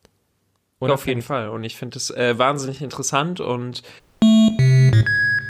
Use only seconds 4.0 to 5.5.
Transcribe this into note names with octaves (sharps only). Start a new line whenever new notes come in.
A3
C3
A2
G#6